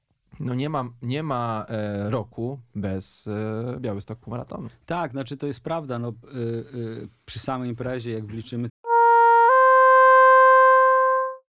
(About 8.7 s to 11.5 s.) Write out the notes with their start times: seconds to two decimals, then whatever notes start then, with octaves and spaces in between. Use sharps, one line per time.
8.87 A#4
9.49 C5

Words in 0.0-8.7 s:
no nie ma, nie ma e, roku bez Białystok Półmaratonu. Tak, znaczy to jest prawda. No, przy samej imprezie, jak wliczymy